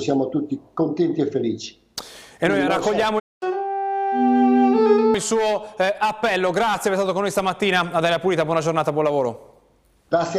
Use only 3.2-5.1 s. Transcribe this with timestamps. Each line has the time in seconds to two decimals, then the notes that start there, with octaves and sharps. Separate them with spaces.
3.43 F#4
3.52 G4
4.14 B3
4.74 A#3 A4
4.86 G#4
4.98 A4